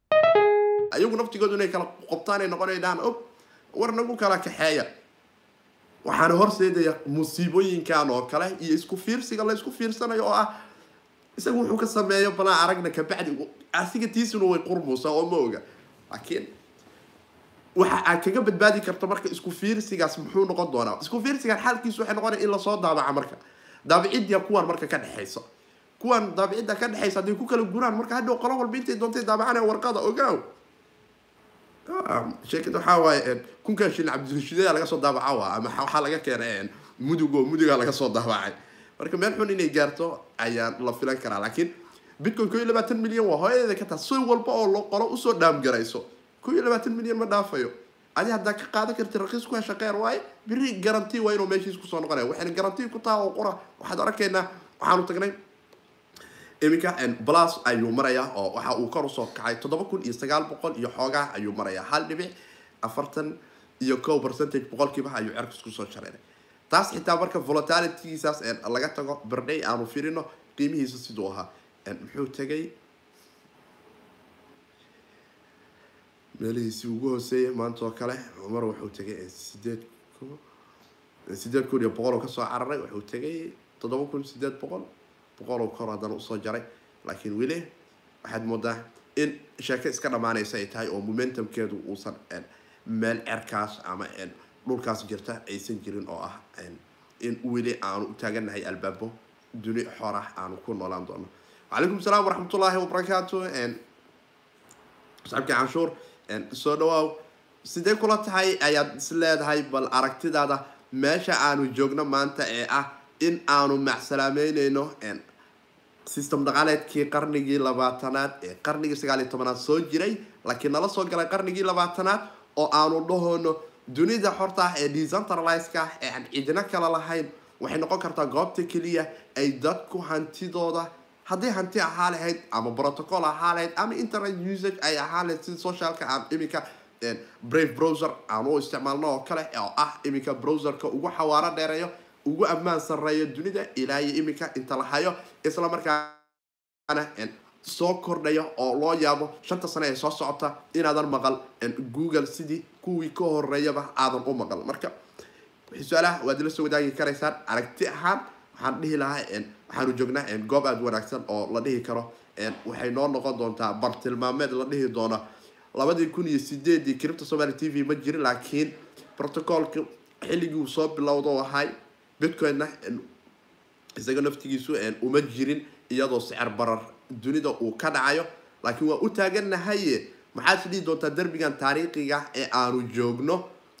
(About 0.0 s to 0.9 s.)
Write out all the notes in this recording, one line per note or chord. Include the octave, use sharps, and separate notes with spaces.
D#5
E5
G#4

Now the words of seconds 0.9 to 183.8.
Ayagu naftigoodu inay kala qobtaan ay noqonay dhahan og. War nagu kala kaxeeya. Waxaana horseedaya musiibooyinkan oo kale iyo isku fiirsiga la fiirsanayo oo ah isaga wuxuu ka sameeyo balaa aragna kabacdi asiga tiisuna way qurmuusaa oo ma oga. Laakiin waxa aad kaga badbaadi karto marka isku fiirsigaas muxuu noqon doonaa? Isku fiirsigan xaalkiisu waxay noqonaya in la soo daabaca marka. Daabiciddia kuwan marka ka dhexaysa kuwan daabicidda ka dhexaysa hadday ku kala guraan marka hadhow qolo walba intay doontay daabacana warqada ogaaw sheekada waxaa waaye kunkan shilin cabdirashiidaya laga soo daabaca waa ama waxaa laga keenay mudug oo muduga laga soo daabacay. Marka meel xun inay gaarto ayaa la filan karaa laakiin bitcoin ko iyo labaatan milyan waa hooyadeeda ka taha si walba oo lo qolo u soo dhaamgarayso ko iyo labaatan milyan ma dhaafayo. Adi haddaa ka qaadan karti raqiis ku hesha qeer waaye biri garanti waa inuu meeshiis ku soo noqonaya. Waxayna garanti ku taha oo qora waxaad arkaynaa waxaanu tagnay iminka blas ayuu marayaa oo waxa uu kor u soo kacay. toddoba kun iyo sagaal boqol iyo xoogaa ayuu marayaa. Hal dhibic afartan iyo kow percentage boqolkiiba ayuu cerka isku soo shareeray taas xitaa marka volatilitygiisaas laga tago birday aanu firino qiimihiisa siduu ahaa. Muxuu tegay? Meelihiisi ugu hooseeyay maanta oo kale mar wuxuu tegay sideed sideed kun iyo boqol oo ka soo cararay wuxuu tegay toddoba kun sideed boqol boqol oo kor haddana u soo jaray. Laakiin weli waxaad moodaa in sheeko iska dhamaanaysa ay tahay oo momentumkeedu uusan meel cerkaas ama dhulkaas jirta aysan jirin oo ah in weli aanu taaganahay albaabo duni xor ah aanu ku noolaan doono. Wacalaykum salaam waraxmatullaahi wabarakaatu saxibkii canshuur soo dhawaaw sidee kula tahay? Ayaad is leedahay bal aragtidaada meesha aanu joogno maanta ee ah in aanu macsalaameyneyno system dhaqaaleedkii qarnigii labaatanaad ee qarnigii sagaal iyo tobanaad soo jiray laakiin nala soo galay qarnigii labaatanaad oo aanu dhahoono dunida xorta ah ee decentraliska ah ee aan cidina kala lahayn. Waxay noqon kartaa goobta keliya ay dadku hantidooda haddii hanti ahaa lahayd ama protocol ahaa lahayd ama internet usage ay ahaa lahayd sida socialka aan iminka brave browser aan u isticmaalno oo kale oo ah iminka browserka ugu xawaaro dheereeyo ugu ammaan sareeyo dunida ilaa iyo iminka inta la hayo isla markaana soo kordhaya oo loo yaabo shanta sane ee soo socota inaadan maqal google sidii kuwii ka horeeyaba aadan u maqal. Marka su'aalaha waad ila soo wadaagi karaysaan aragti ahaan waxaan dhihi lahaa waxaanu joognaa goob aada wanaagsan oo la dhihi karo. Waxay noo noqon doontaa bartilmaameed la dhihi doona labadii kun iyo sideedii cripto somaly t v ma jirin laakiin protocolka xilligii uu soo bilowda oo ahay bitcoinna isaga naftigiisu uma jirin iyadoo sicir barar dunida uu ka dhacayo. Laakiin waa u taaganahaye maxaad is dhihi doontaa derbigan taariikhiga ee aanu joogno?